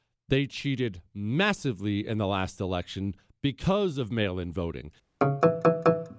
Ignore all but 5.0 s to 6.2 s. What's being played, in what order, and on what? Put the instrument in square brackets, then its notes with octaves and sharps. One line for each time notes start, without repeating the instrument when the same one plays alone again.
[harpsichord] C#3
E3
E3
E3